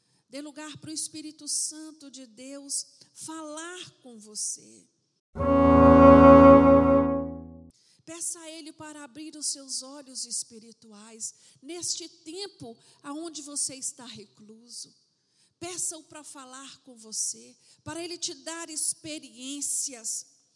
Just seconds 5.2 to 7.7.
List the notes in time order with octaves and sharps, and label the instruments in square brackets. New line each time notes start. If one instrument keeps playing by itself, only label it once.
[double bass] E2 C#4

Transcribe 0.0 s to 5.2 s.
dê lugar para o Espírito Santo de Deus falar com você.